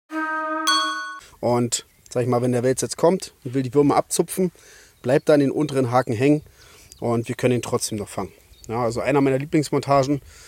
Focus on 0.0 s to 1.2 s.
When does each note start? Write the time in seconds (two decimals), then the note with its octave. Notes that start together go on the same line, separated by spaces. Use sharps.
0.10 D#4
0.67 C#6 F#6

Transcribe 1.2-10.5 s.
Und sag ich mal, wenn der Wels jetzt kommt und will die Würmer abzupfen, bleibt dann den unteren Haken hängen und wir können ihn trotzdem noch fangen. Ja, also einer meiner Lieblingsmontagen.